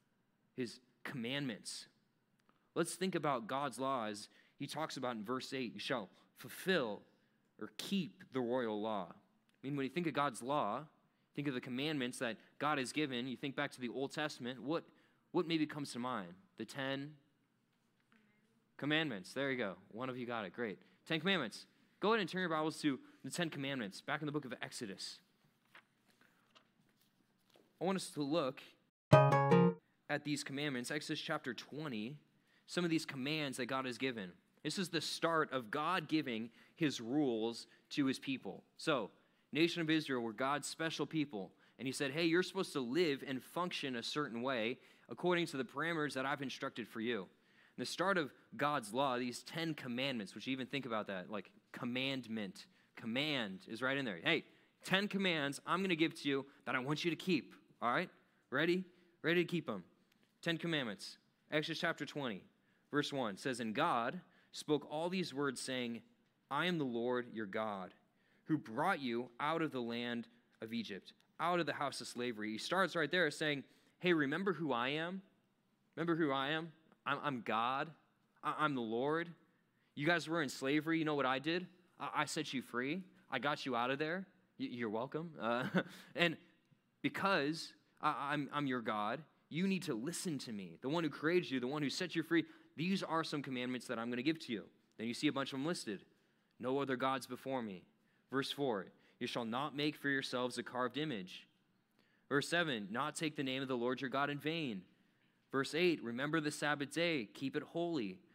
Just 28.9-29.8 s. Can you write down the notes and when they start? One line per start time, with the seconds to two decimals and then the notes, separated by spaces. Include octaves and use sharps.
29.13 C#3 D#5
29.32 C#3 C#5
29.51 F3 A#4